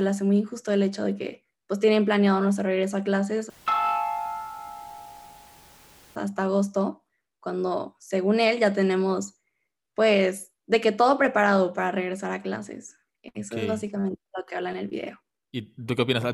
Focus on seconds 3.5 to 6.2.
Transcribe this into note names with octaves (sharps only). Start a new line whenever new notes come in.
F5 G#5 A5 C#6 E6